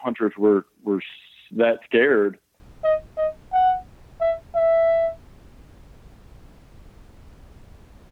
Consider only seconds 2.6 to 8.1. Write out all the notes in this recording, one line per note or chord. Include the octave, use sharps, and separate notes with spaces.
D#5
D#5
F#5
E5
E5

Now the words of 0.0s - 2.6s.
hunters were were that scared,